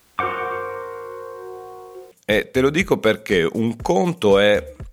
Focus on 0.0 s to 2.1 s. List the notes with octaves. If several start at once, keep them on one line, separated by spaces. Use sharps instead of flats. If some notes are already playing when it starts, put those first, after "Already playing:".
F#4 A#4 C5 F#5 D6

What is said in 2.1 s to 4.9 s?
E te lo dico perché un conto è